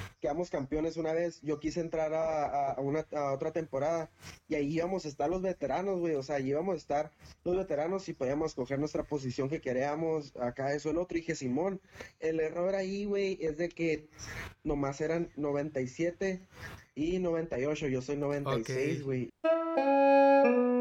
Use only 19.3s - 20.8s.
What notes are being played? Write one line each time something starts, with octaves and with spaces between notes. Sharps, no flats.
E4
C#4
B3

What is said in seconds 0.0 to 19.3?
quedamos campeones una vez, yo quise entrar a, a, una, a otra temporada y ahí íbamos a estar los veteranos, güey, o sea, ahí íbamos a estar los veteranos y podíamos coger nuestra posición que queríamos, acá eso, el otro, y dije, Simón, el error ahí, güey, es de que nomás eran 97 y 98, yo soy 96, güey.